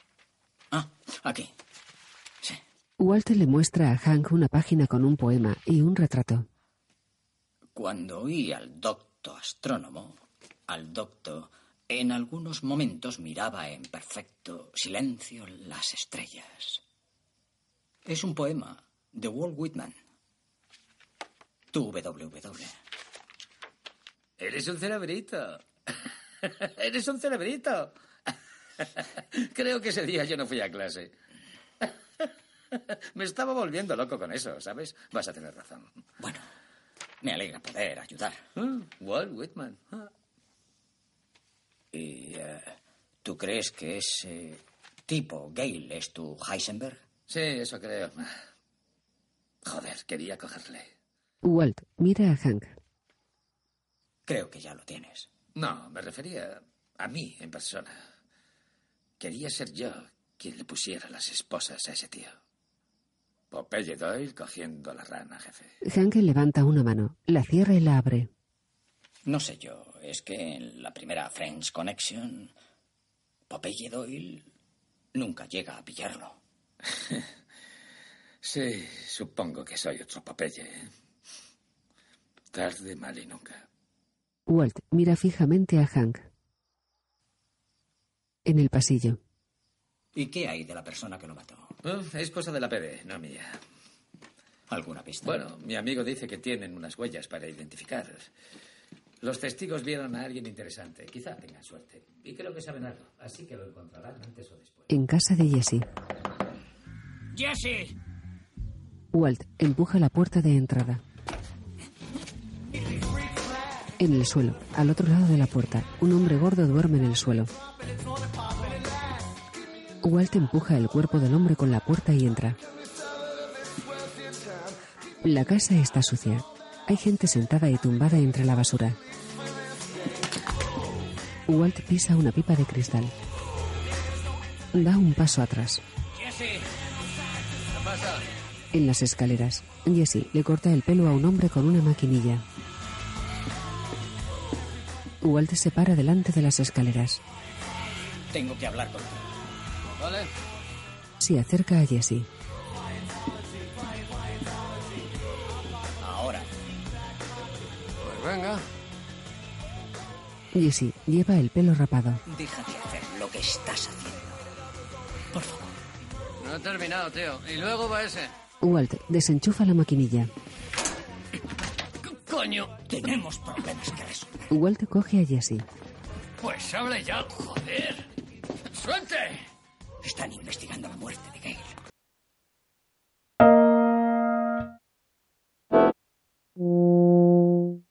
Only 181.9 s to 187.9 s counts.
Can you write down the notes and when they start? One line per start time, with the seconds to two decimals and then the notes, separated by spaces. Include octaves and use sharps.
183.40 A#3 D#5 F5
185.72 F1 A3 B3 E4
186.58 F3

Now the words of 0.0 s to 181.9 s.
Ah, aquí. Walter le muestra a Hank una página con un poema y un retrato. Cuando oí al docto astrónomo, al docto, en algunos momentos miraba en perfecto silencio las estrellas. Es un poema de Walt Whitman. Tu WW. Eres un cerebrito. Eres un cerebrito. Creo que ese día yo no fui a clase. Me estaba volviendo loco con eso, ¿sabes? Vas a tener razón. Bueno, me alegra poder ayudar. Ah, Walt Whitman. Ah. ¿Y eh, tú crees que ese tipo, Gale, es tu Heisenberg? Sí, eso creo. Joder, quería cogerle. Walt mira a Hank. Creo que ya lo tienes. No, me refería a mí en persona. Quería ser yo quien le pusiera las esposas a ese tío. Popeye Doyle cogiendo la rana, jefe. Hank levanta una mano, la cierra y la abre. No sé yo, es que en la primera French Connection, Popeye Doyle nunca llega a pillarlo. sí, supongo que soy otro Popeye. Tarde, mal y nunca. Walt mira fijamente a Hank. En el pasillo. ¿Y qué hay de la persona que lo mató? Es cosa de la PD, no mía. ¿Alguna pista? Bueno, mi amigo dice que tienen unas huellas para identificar. Los testigos vieron a alguien interesante. Quizá tengan suerte. Y creo que saben algo. Así que lo encontrarán antes o después. En casa de Jesse. ¡Jesse! Walt empuja la puerta de entrada. En el suelo, al otro lado de la puerta, un hombre gordo duerme en el suelo. Walt empuja el cuerpo del hombre con la puerta y entra. La casa está sucia. Hay gente sentada y tumbada entre la basura. Walt pisa una pipa de cristal. Da un paso atrás. ¡Jesse! En las escaleras, Jesse le corta el pelo a un hombre con una maquinilla. Walt se para delante de las escaleras. Tengo que hablar contigo. ¿Vale? Se acerca a Jesse. Ahora. Pues venga. Jesse lleva el pelo rapado. Déjate hacer lo que estás haciendo. Por favor. No he terminado, tío. Y luego va ese. Walt desenchufa la maquinilla. ¡Coño! Tenemos problemas que resolver. Walt coge a Jesse. Pues hable ya, joder. ¡Suelte! Están investigando la muerte de Gail.